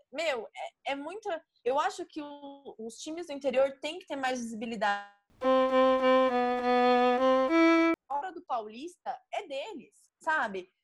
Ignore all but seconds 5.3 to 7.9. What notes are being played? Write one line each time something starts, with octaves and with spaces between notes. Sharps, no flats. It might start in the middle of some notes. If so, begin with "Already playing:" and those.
C4
C4
C4
B3
B3
C4
E4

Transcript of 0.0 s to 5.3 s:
Meu, é, é muita. Eu acho que o, os times do interior têm que ter mais visibilidade.